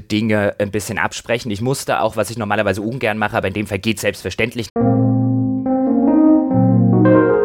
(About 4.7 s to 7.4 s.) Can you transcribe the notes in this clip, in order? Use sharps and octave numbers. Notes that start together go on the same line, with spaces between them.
A#3
A#2 G#3 C4
C4
A#3 C#4
C#4
C4 D#4
C4
A#2 F#3 C4
A#3
D#4 F#4
C5
F#4 A#4
G#4